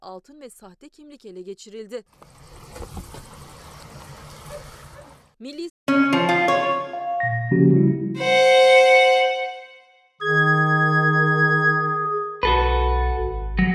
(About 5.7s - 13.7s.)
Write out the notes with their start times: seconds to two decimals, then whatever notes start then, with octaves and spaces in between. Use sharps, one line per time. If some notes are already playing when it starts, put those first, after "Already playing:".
5.88 C#4
6.13 F3
6.29 F4
6.48 C#5
6.93 F5
7.20 A#2 A#6
7.51 C#3 F3 A#3 C#4 F#4 G4
7.74 G3 E4
8.18 C5 F#5
10.21 D#3 G#4 G#6
12.43 B1 F#4 A4 B4
13.18 G#1
13.59 F#3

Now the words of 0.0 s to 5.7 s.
altın ve sahte kimlik ele geçirildi. Milli